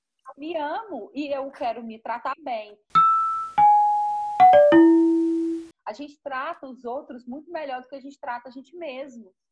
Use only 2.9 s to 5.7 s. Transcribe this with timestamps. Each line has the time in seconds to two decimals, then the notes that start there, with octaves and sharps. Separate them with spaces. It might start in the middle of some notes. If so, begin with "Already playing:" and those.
2.95 E6
3.58 G#5
4.40 F#5
4.53 D5
4.72 E4